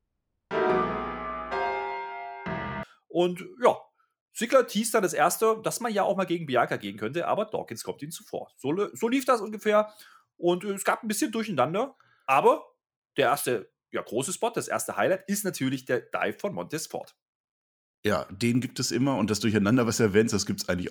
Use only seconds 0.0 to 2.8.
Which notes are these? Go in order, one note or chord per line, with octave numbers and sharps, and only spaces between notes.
G3 A3 A#3 D#4 E4 F#4
A#1 B3 G#4 D6
G4 C5 F5 G#5 A#5
E1 C2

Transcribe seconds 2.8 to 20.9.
Und ja, Ziggler teast dann das erste, dass man ja auch mal gegen Bianca gehen könnte, aber Dawkins kommt ihnen zuvor. So, so lief das ungefähr. Und äh, es gab ein bisschen Durcheinander. Aber der erste ja, große Spot, das erste Highlight ist natürlich der Dive von Montez Ford. Ja, den gibt es immer und das Durcheinander, was du erwähnst, das gibt es eigentlich